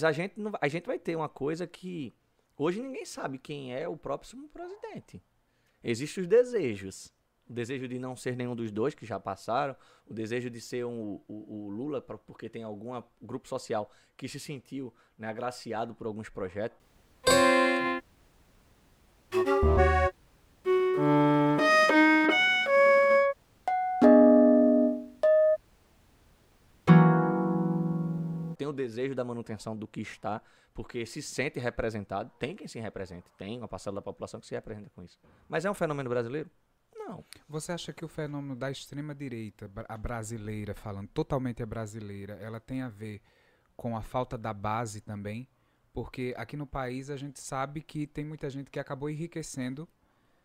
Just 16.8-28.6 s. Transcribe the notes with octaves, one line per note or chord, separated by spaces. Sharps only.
C4 F4 C5 C#5
A2 F#4
C#4 G4
D#2 A#2 E3
D#2 F#4 C#5
F#4
D3
D#5
D#4
F#5
C#5
F#5
B3 D4 G#4 D#5
D#5
E3 F#3 A#3 C#4 F#4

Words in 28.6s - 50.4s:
tem o desejo da manutenção do que está, porque se sente representado, tem quem se represente, tem uma parcela da população que se representa com isso. Mas é um fenômeno brasileiro? Não. Você acha que o fenômeno da extrema direita, a brasileira, falando totalmente a brasileira, ela tem a ver com a falta da base também? Porque aqui no país a gente sabe que tem muita gente que acabou enriquecendo